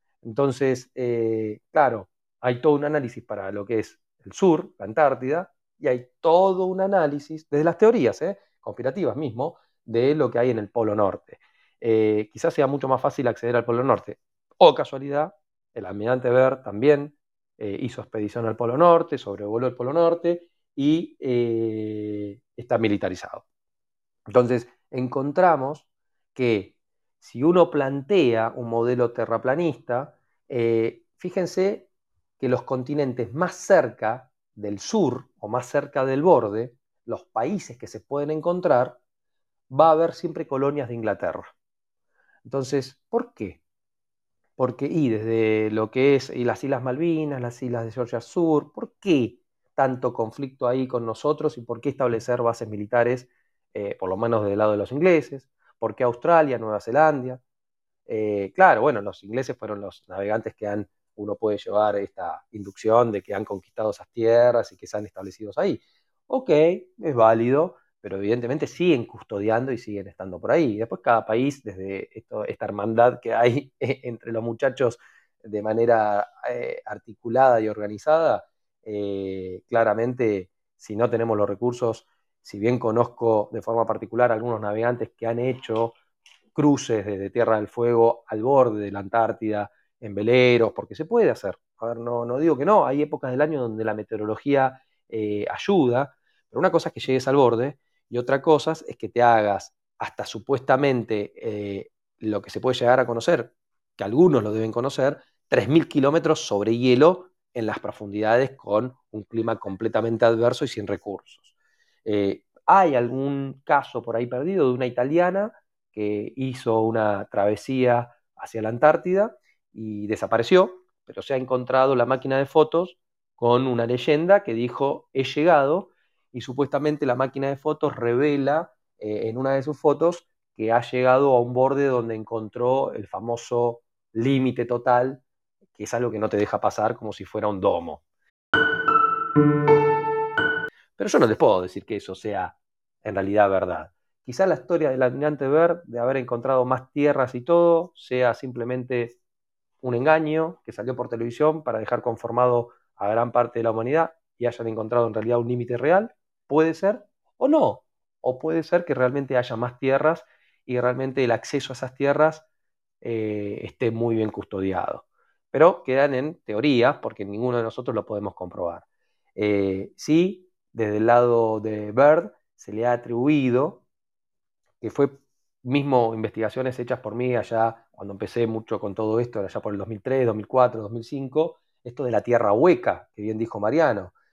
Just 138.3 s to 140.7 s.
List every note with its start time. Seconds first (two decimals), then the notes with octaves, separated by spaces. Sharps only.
138.54 F#6
138.88 E6
139.36 D3
139.68 A4
140.38 F#6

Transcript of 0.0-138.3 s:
Entonces, eh, claro, hay todo un análisis para lo que es el sur, la Antártida, y hay todo un análisis, desde las teorías, eh, conspirativas mismo, de lo que hay en el Polo Norte. quizás sea mucho más fácil acceder al Polo Norte. O casualidad, el almirante Ver también hizo expedición al Polo Norte, sobrevoló el Polo Norte y está militarizado. Entonces, encontramos que si uno plantea un modelo terraplanista, eh, fíjense que los continentes más cerca del sur o más cerca del borde, los países que se pueden encontrar, va a haber siempre colonias de Inglaterra. Entonces, ¿por qué? Porque, y desde lo que es las Islas Malvinas, las Islas de Georgia Sur, ¿por qué tanto conflicto ahí con nosotros y por qué establecer bases militares, eh, por lo menos del lado de los ingleses? ¿Por qué Australia, Nueva Zelanda? Eh, claro, bueno, los ingleses fueron los navegantes que han, uno puede llevar esta inducción de que han conquistado esas tierras y que se han establecido ahí. Ok, es válido, pero evidentemente siguen custodiando y siguen estando por ahí. después cada país, desde esta hermandad que hay entre los muchachos de manera eh, articulada y organizada, eh, claramente si no tenemos los recursos, si bien conozco de forma particular algunos navegantes que han hecho cruces desde Tierra del Fuego al borde de la Antártida, en veleros, porque se puede hacer. A ver, no, no digo que no, hay épocas del año donde la meteorología eh, ayuda, pero una cosa es que llegues al borde y otra cosa es que te hagas hasta supuestamente eh, lo que se puede llegar a conocer, que algunos lo deben conocer, 3.000 kilómetros sobre hielo en las profundidades con un clima completamente adverso y sin recursos. Eh, hay algún caso por ahí perdido de una italiana que hizo una travesía hacia la Antártida y desapareció, pero se ha encontrado la máquina de fotos con una leyenda que dijo he llegado y supuestamente la máquina de fotos revela eh, en una de sus fotos que ha llegado a un borde donde encontró el famoso límite total que es algo que no te deja pasar como si fuera un domo.